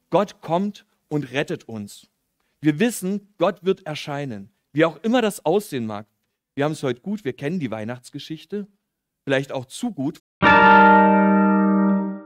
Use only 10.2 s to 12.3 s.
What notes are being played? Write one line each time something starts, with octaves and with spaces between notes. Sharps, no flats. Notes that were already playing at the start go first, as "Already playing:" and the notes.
G3 D#4 A#4 A5